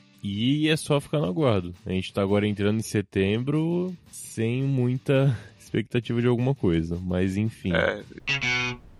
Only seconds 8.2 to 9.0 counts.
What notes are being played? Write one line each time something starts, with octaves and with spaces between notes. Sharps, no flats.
C#3
B2